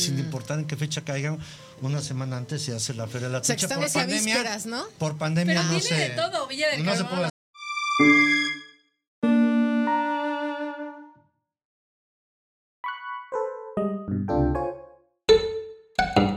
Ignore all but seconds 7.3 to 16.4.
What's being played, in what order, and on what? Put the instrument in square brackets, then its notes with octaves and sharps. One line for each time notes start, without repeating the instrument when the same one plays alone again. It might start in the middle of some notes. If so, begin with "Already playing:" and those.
[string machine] D6
[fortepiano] D3 [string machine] G#6 [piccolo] C7
[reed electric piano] A#3 [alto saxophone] D4
[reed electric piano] A#5
[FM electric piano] B5 C#6 F#6
A4 B4 C5
G3 G#3 D#5
G2 B2
C#2 C3 D4 F4 A4 G5
F4 C5 C#5 G#5
[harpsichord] A4
F#5
G2